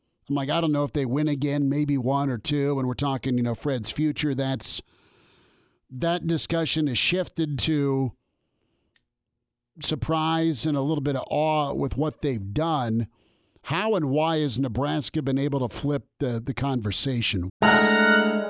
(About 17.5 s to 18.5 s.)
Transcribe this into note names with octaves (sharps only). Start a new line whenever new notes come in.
G#3 A3 D4 E4 F#5 A#5 F6